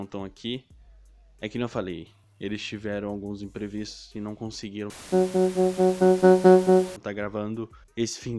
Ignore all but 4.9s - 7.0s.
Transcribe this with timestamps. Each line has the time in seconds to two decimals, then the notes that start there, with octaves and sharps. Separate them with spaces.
5.12 F#3
5.34 F#3
5.57 F#3
5.78 F#3
6.01 F#3
6.23 F#3
6.44 F#3
6.67 F#3